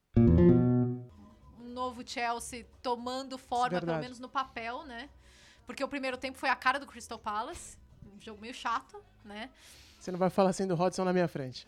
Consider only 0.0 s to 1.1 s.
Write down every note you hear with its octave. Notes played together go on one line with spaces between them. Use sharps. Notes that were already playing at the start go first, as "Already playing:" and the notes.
A#2
E2
F3
B2